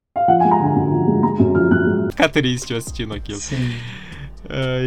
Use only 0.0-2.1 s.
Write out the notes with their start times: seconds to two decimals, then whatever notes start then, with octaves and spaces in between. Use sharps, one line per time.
0.16 F5
0.28 F3 F#5
0.40 G#5
0.44 G#3
0.51 A#5
0.60 D3 G#5
0.76 F#2
0.92 F3
1.07 G#3
1.23 G#3 A#5
1.39 F#2
1.55 F3 F6
1.71 F#2 F#6
1.86 G#3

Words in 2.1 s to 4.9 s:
ficar triste assistindo aquilo. Sim. É